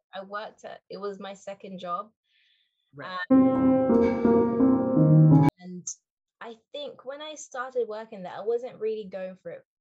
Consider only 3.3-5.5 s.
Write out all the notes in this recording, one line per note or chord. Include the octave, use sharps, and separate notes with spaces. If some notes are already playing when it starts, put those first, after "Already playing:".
Already playing: C4
C4
A#3
A#3
C4
D#3
C#3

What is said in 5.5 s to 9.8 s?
and I think when I started working there, I wasn't really going for it.